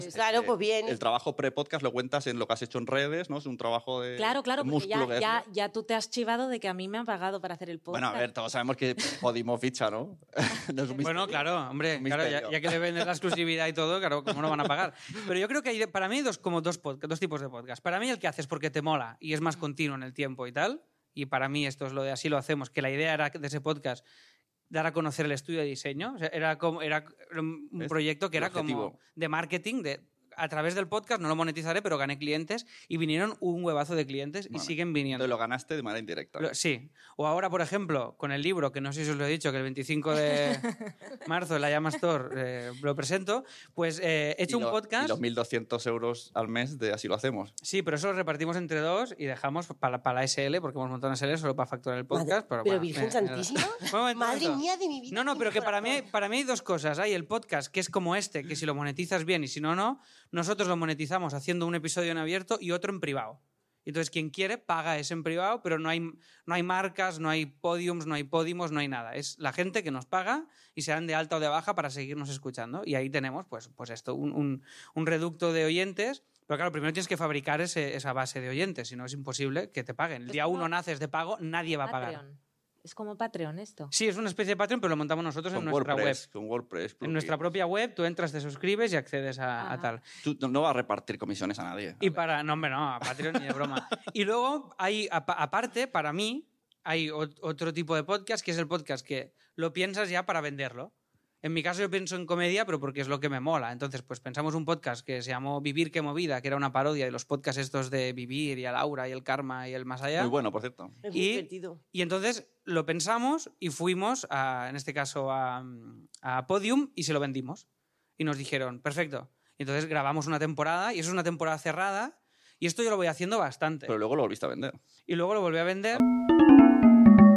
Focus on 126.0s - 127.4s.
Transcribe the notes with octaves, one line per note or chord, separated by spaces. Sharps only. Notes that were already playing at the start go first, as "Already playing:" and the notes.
Already playing: B3
E4
D#4
C#4
B3
A#3
G#3
G#3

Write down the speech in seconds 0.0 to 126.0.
Pues, claro, pues bien. El trabajo pre-podcast lo cuentas en lo que has hecho en redes, ¿no? Es un trabajo de. claro, claro, de porque ya, ya, ya tú te has chivado de que a mí me han pagado para hacer el podcast. Bueno, a ver, todos sabemos que Podimo ficha, ¿no? No es un Bueno, claro, hombre, Un claro, ya, que le vendes la exclusividad y todo, claro, ¿cómo no van a pagar? Pero yo creo que hay, para mí hay dos, como dos, dos tipos de podcast. Para mí el que haces porque te mola y es más continuo en el tiempo y tal, y para mí esto es lo de así lo hacemos, que la idea era de ese podcast dar a conocer el estudio de diseño. O sea, era, como, era un proyecto que era como de marketing, de a través del podcast, no lo monetizaré, pero gané clientes y vinieron un huevazo de clientes y siguen viniendo. Lo ganaste de manera indirecta. Lo- Sí. O ahora, por ejemplo, con el libro, que no sé si os lo he dicho, que el 25 de marzo en la Llama Store eh, lo presento, pues eh, he hecho Y un lo- podcast. Y los 1.200 euros al mes de así lo hacemos. Sí, pero eso lo repartimos entre dos y dejamos para, para la SL, porque hemos montado una SL solo para facturar el podcast. Madre- pero pero bueno, Virgen eh, Santísima, madre mía de mi vida, No, no, pero que para mí, para mí hay dos cosas. Hay el podcast, que es como este, que si lo monetizas bien y si no, no. Nosotros lo monetizamos haciendo un episodio en abierto y otro en privado. Entonces, quien quiere paga ese en privado, pero no hay, no hay marcas, no hay podiums, no hay podimos, no hay nada. Es la gente que nos paga y se dan de alta o de baja para seguirnos escuchando. Y ahí tenemos, pues, pues esto, un, un- un reducto de oyentes. Pero claro, primero tienes que fabricar ese- esa base de oyentes, si no es imposible que te paguen. El día uno naces de pago, nadie va a pagar. Es como Patreon esto. Sí, es una especie de Patreon, pero lo montamos nosotros en nuestra web. WordPress. Con WordPress. En nuestra propia web, tú entras, te suscribes y accedes a, tal. Tú no, no vas a repartir comisiones a nadie. Y para. No, hombre, no, a Patreon ni de broma. Y luego hay, apa- aparte, para mí, hay ot- otro tipo de podcast que es el podcast que lo piensas ya para venderlo. En mi caso yo pienso en comedia, pero porque es lo que me mola. Entonces, pues pensamos un podcast que se llamó Vivir que movida, que era una parodia de los podcasts estos de Vivir y a Laura y el Karma y el Más allá. Muy bueno, por cierto. Es muy Y, divertido. y entonces lo pensamos y fuimos, a, en este caso, a, a Podium y se lo vendimos. Y nos dijeron, perfecto. Y entonces grabamos una temporada y eso es una temporada cerrada. Y esto yo lo voy haciendo bastante. Pero luego lo volviste a vender. y luego lo volví a Has vender.